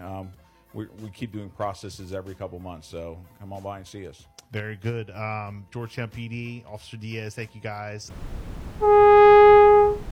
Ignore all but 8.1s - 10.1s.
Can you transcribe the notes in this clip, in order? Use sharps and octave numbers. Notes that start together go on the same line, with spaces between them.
G#4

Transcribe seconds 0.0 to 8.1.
Um, we, we keep doing processes every couple months. So come on by and see us. Very good. Um, Georgetown PD, Officer Diaz, thank you guys.